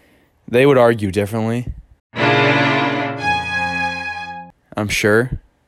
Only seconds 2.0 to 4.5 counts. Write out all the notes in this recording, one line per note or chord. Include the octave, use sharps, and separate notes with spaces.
A#2 C#3 A#3 D4 E4 F4
F2 G#5